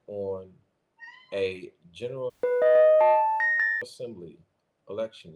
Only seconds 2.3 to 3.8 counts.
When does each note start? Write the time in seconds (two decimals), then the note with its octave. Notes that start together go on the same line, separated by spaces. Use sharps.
2.43 B4
2.62 D#5
2.75 D#5
3.01 A5
3.40 A#6
3.60 A6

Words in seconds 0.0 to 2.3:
on a General